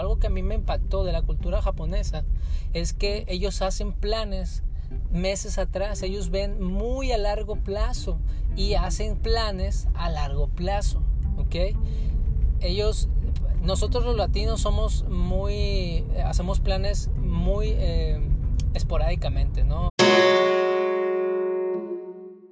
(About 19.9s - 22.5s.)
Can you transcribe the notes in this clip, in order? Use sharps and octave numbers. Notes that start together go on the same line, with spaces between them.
F#3 G#3